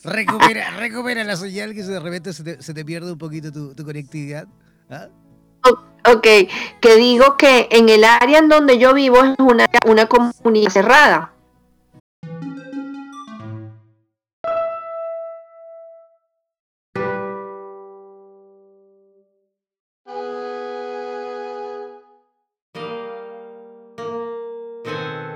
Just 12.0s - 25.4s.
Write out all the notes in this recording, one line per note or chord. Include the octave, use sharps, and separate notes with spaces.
E3
C#4
C5
C#4
C#4
D6
A3
A2
E5 E6
G3 B4
B3 G#4 G#5
G3 A#3 D#5 F5
A#3
B2 D#3 C4 A4 F#5 G#5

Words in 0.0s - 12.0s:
recupera, recupera la señal que de repente se te, pierde un poquito tu, conectividad. ¿ah? Ok, que digo que en el área en donde yo vivo es una, una comunidad cerrada.